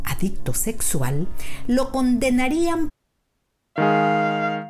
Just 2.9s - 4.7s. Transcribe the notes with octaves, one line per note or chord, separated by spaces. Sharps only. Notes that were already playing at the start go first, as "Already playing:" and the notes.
D#3 G#3 G#4 F5